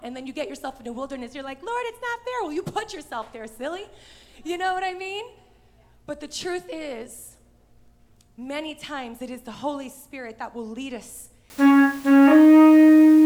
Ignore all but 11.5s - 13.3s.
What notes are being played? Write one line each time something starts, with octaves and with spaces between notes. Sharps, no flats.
C#4
C#4
D#4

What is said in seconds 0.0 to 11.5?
And then you get yourself in the wilderness, you're like, Lord, it's not fair. Well, you put yourself there, silly. You know what I mean? But the truth is, many times it is the Holy Spirit that will lead us